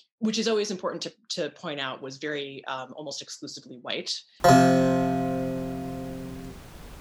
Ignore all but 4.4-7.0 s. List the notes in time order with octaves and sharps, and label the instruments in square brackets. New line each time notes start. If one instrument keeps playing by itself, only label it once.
[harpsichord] C3 F3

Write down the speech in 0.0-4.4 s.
which is always important to, to point out was very um, almost exclusively white.